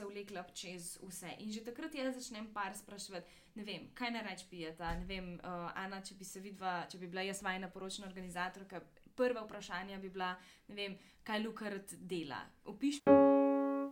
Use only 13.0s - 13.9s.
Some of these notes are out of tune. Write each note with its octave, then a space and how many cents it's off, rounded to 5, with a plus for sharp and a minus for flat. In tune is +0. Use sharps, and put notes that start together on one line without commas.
C#4 +0 G#4 +0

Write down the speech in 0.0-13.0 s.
vlekla čez vse. In že takrat jaz začnem par spraševati, ne vem, kaj naj reč pijeta. Ne vem, uh, Ana, če bi se vidva, če bi bila jaz vajna poročna organizatorka. Prva vprašanja bi bila, ne vem, kaj Luka rad dela. Opiš